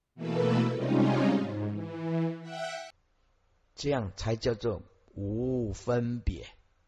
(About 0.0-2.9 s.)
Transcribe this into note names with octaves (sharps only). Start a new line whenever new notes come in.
B2 E3 A3 A#3 A4 B4
C3 G3 G#3 C#4 D#4 F4
G#2
E3
E5 F#5 G5 F#6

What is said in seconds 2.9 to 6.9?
这样才叫做无分别。